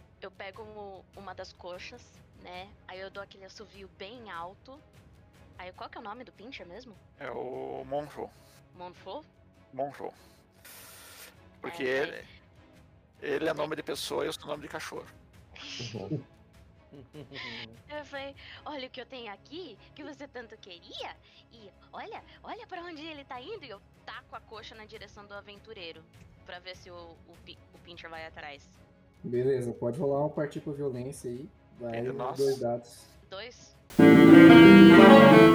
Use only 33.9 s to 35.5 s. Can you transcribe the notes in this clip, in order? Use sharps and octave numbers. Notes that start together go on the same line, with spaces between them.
A1 D3
A1 D3
G3
E3 F3
E2 A#3
G3
E3
F3
G3 A3
C#4
G1
A#3
E3 A3